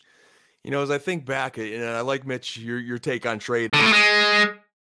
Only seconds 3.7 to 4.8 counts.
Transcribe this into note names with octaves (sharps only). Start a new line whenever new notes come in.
D3
A2
A3
G#3